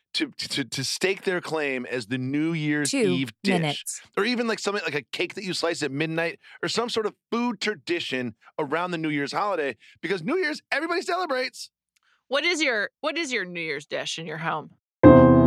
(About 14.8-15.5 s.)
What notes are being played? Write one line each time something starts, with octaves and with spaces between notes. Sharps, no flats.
E2 C3 E3 C5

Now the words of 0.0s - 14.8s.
to, to to stake their claim as the New Year's Two Eve dish, minutes. or even like something like a cake that you slice at midnight, or some sort of food tradition around the New Year's holiday. Because New Year's, everybody celebrates. What is your what is your New Year's dish in your home?